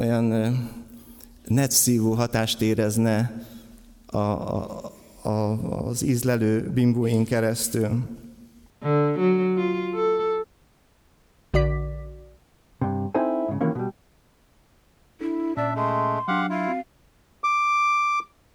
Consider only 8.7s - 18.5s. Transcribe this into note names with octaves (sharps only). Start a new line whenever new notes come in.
D3
F#3
F4
A4
A#1 D3 F#4 D5 D6 B6
G2 C3
C4 D#4 E4 A4 C5 G#5
G#2 C#3
C3 D#3 E3 F#3 A#3 C#4
B2 G3
D4 E4 A4
A#2 C#4 D4 D5 E5
G#3 A3 C6
F#3 D4 G4 F5 F#5
E4 F4 F5
C4 F#4
D6